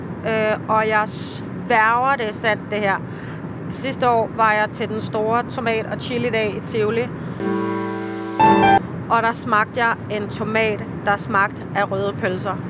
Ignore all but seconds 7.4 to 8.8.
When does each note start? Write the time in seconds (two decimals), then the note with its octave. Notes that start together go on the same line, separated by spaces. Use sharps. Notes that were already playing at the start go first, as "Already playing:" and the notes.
Already playing: A2 G3
8.40 A2 G3 A5
8.63 G5